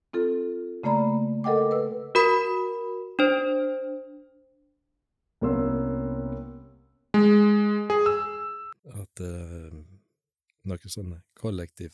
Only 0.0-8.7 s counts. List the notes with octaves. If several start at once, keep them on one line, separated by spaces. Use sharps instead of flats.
C4 F4 A4
C#3 A3 A#3 D5 A#5 B5
A4 A#4 D#5 F#5 G5 D6
B4 E6
F#4 A#4 B5
D4 C5
C2 A#3 B3 C#4 C6 E6
G#3
G#4
E6